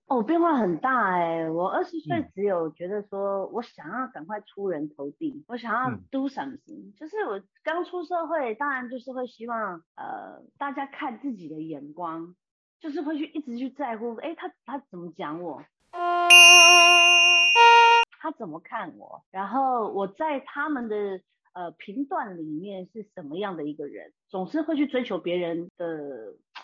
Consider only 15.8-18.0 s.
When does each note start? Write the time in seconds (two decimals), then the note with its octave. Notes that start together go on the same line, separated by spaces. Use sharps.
15.97 F4
16.30 D#7 F7
17.57 A#4